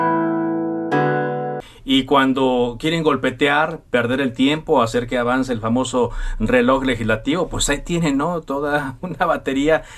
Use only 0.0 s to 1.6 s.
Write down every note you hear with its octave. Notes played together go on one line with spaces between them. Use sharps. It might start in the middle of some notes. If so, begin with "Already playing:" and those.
Already playing: A2 E3 B3 E4
D3 G#3 B3 F#4